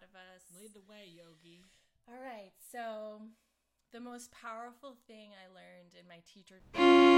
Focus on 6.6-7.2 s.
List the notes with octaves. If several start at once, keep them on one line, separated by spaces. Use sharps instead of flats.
C#4 F4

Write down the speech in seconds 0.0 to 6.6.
of us Lead the way, Yogi. All right. So, the most powerful thing I learned in my teacher